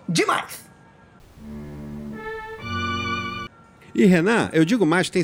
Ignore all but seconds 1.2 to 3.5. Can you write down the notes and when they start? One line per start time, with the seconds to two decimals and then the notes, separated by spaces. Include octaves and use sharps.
1.37 D2
2.16 A4
2.59 F#2 A#2 D6 F#6